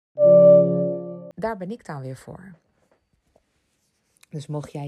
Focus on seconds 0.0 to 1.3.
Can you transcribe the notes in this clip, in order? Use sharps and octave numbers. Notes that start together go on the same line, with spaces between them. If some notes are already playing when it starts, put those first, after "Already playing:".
C#3 F3 D5